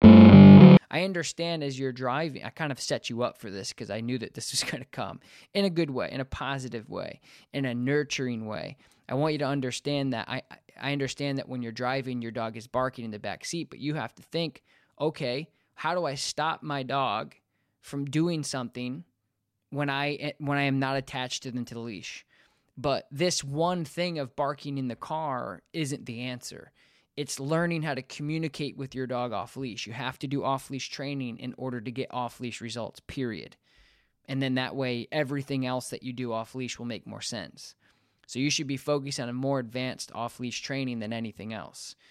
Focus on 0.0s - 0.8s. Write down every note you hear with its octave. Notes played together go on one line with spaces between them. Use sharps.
G2 A3
D3 G3
F#3